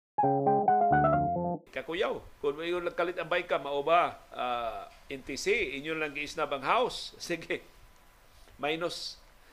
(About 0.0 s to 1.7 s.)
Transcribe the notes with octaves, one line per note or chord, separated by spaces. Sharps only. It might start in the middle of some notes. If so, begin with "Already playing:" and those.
G#5
C#3 G5
G#3 G5
G#3 F#5
F5
D2 F#5
E5
F2 F5
F3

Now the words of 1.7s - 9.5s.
Kakuyaw, kung may yung kalit ang BICAM, mao ba uh, NTC, inyo lang giisnab ang House. Sige, minus